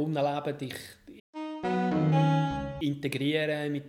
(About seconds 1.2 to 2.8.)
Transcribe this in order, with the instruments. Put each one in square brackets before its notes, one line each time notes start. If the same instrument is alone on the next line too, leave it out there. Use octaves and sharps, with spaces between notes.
[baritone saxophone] D#4
[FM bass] F#3 [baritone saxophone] B3
[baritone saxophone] F2 [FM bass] D#3
[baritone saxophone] C#4
[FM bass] C#2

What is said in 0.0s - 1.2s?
unten leben. Ich,